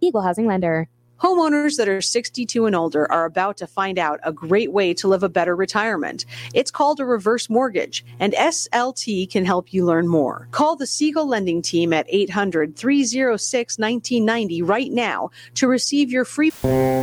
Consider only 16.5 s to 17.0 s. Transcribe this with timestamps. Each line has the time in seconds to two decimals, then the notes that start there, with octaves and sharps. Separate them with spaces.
16.64 C3